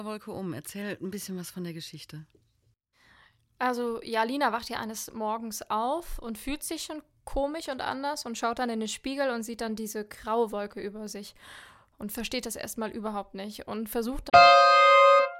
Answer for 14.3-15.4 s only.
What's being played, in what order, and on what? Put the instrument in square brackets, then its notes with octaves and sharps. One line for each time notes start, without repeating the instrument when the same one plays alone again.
[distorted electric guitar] C5 [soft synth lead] C#5 [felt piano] F5 [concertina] D#6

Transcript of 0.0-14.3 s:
Wolke um? Erzähl ein bisschen was von der Geschichte. Also, ja, Lina wacht ja eines Morgens auf und fühlt sich schon komisch und anders und schaut dann in den Spiegel und sieht dann diese graue Wolke über sich und versteht das erstmal überhaupt nicht und versucht